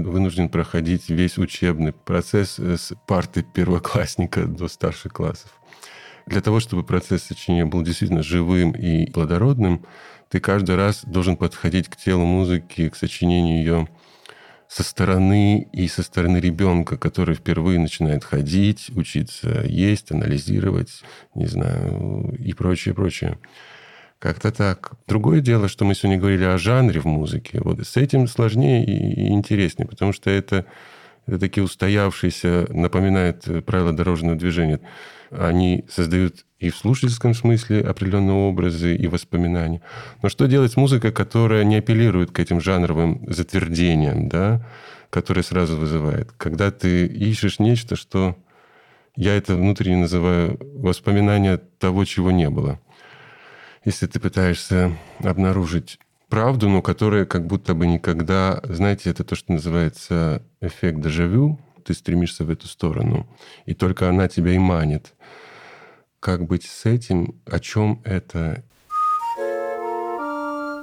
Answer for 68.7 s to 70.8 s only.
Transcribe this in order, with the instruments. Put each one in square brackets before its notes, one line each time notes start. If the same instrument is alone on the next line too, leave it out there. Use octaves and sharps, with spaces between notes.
[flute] D#6
A#5
[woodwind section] A#3 F4 A4 [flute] C#5
[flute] A#5
[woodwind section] D4 D6 F6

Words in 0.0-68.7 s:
вынужден проходить весь учебный процесс с парты первоклассника до старших классов. Для того, чтобы процесс сочинения был действительно живым и плодородным, ты каждый раз должен подходить к телу музыки, к сочинению ее со стороны и со стороны ребенка, который впервые начинает ходить, учиться есть, анализировать, не знаю, и прочее, прочее. Как-то так. Другое дело, что мы сегодня говорили о жанре в музыке. Вот с этим сложнее и интереснее, потому что это, это такие устоявшиеся, напоминает правила дорожного движения. Они создают и в слушательском смысле определенные образы и воспоминания. Но что делать с музыкой, которая не апеллирует к этим жанровым затвердениям, да, которые сразу вызывает? Когда ты ищешь нечто, что я это внутренне называю воспоминание того, чего не было. Если ты пытаешься обнаружить правду, но которая как будто бы никогда... Знаете, это то, что называется эффект дежавю. Ты стремишься в эту сторону, и только она тебя и манит как быть с этим, о чем это